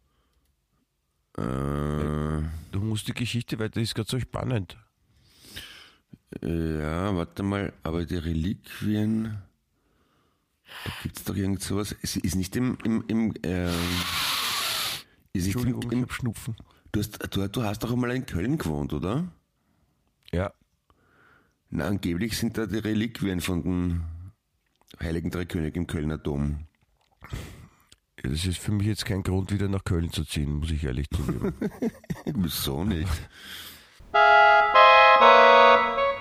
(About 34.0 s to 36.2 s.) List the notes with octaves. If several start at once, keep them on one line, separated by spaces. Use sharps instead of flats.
G#4 E5 F5
C5 D#5 E5 G#5 C6
A#3 B4 C#5 E5 D#6
C#5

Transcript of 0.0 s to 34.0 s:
Äh, Du musst die Geschichte weiter, ist gerade so spannend. Ja, warte mal, aber die Reliquien, da gibt's doch irgend sowas. Es ist nicht im, im, im äh, ist nicht im, ich im, hab Schnupfen. du, hast, du, du hast doch einmal in Köln gewohnt, oder? Ja, Na, angeblich sind da die Reliquien von den Heiligen Drei König im Kölner Dom. das ist für mich jetzt kein Grund, wieder nach Köln zu ziehen, muss ich ehrlich zugeben. Wieso nicht?